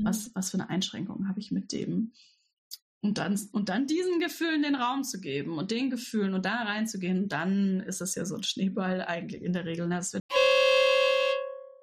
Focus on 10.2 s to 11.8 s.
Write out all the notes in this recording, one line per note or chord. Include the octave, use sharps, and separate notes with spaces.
C5 C#5